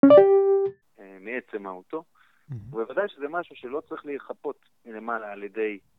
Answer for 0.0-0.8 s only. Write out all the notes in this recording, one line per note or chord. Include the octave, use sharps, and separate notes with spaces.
C#4
D5
G4